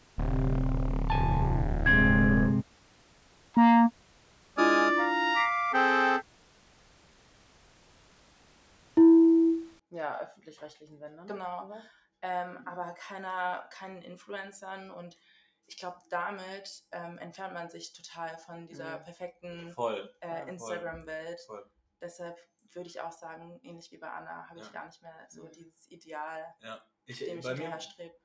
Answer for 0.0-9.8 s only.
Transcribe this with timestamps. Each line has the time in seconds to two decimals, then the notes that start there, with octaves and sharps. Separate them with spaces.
0.18 D1 C3 C4
1.10 E2 C3 G#5 A5
1.86 A#1 G2 C3 G#3 C4 G#6
3.57 A#3 A#5
4.58 G#3 D4 E4 F4 D5 G#5 D#6 F6
4.99 F5 A#5
5.36 D6 B6 C7
5.74 C4 G#4 A4 G5
8.97 E4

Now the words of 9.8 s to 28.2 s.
Ja, öffentlich-rechtlichen Sendern. Genau. Ähm, aber keiner, keinen Influencern und ich glaube, damit ähm, entfernt man sich total von dieser Mhm. perfekten äh. Instagram-Welt. Deshalb würde ich auch sagen, ähnlich wie bei Anna, habe ich gar nicht mehr so Mhm. dieses Ideal, Ja. Ich, dem ich hinterher strebe.